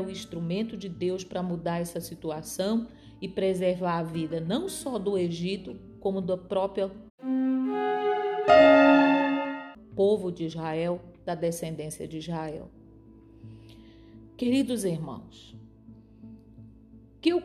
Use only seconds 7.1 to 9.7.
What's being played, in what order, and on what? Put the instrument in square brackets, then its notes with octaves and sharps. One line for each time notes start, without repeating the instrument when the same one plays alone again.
[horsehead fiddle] C4
G#4 F#5
[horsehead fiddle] C#4 A5 [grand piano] D#5 F5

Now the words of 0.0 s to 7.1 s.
o instrumento de Deus para mudar essa situação e preservar a vida não só do Egito, como do próprio